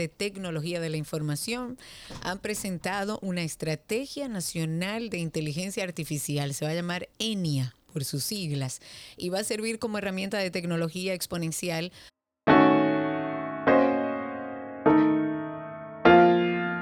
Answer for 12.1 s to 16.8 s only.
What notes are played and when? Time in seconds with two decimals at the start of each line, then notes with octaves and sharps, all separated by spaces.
12.47 D#3 A3 C#4 F#4
13.67 A#3 C#4 F#4 C5 D#5
14.86 D#3 A3 D#4 A#4
16.05 F3 A#3 F4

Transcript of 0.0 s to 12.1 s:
de Tecnología de la Información, han presentado una Estrategia Nacional de Inteligencia Artificial. Se va a llamar ENIA por sus siglas, y va a servir como herramienta de tecnología exponencial